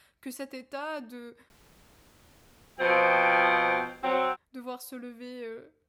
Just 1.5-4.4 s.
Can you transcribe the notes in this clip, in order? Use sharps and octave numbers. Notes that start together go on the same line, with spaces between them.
B2 F3 C4 C5 G5
F#3 C4